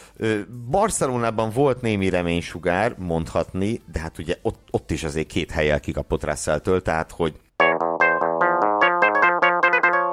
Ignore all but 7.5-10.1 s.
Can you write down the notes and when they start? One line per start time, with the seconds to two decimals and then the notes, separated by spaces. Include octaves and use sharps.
7.60 E2 C#5
7.81 E2
8.00 E2 C5
8.21 E2
8.41 F3
8.62 G#2
8.81 F3 C#5
9.02 G#2 C5
9.15 C#5
9.22 F3 C5
9.42 F3 C#5
9.63 F3 C5
9.73 B4
9.83 F3 C5
9.93 C#5